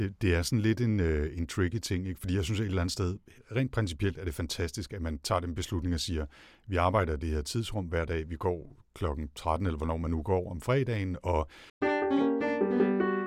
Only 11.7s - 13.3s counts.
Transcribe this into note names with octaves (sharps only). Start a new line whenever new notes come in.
D4 G4
G4
C#4
A#3
A#3 D4
G3
B3
G3
F#4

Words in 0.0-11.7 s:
Det, det er sådan lidt en, uh, en tricky ting, ikke? fordi jeg synes et eller andet sted, rent principielt er det fantastisk, at man tager den beslutning og siger, vi arbejder det her tidsrum hver dag, vi går klokken 13, eller hvornår man nu går om fredagen, og